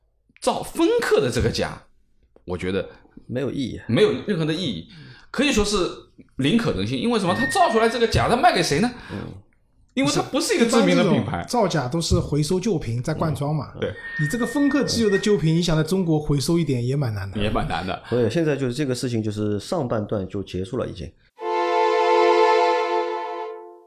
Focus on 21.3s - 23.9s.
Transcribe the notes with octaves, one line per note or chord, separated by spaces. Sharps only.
F4 A4 B4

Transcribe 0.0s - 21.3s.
造芬克的这个假，我觉得没有意义，没有任何的意义，可以说是零可能性。因为什么？他造出来这个假，他卖给谁呢？因为它不是一个知名的品牌，造假都是回收旧瓶再灌装嘛。对，你这个芬克机油的旧瓶，你想在中国回收一点也蛮难的，也蛮难的。所以现在就是这个事情，就是上半段就结束了已经。